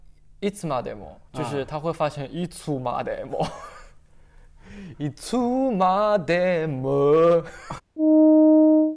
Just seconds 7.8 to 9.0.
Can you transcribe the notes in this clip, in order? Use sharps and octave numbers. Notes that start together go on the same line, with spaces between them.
D#4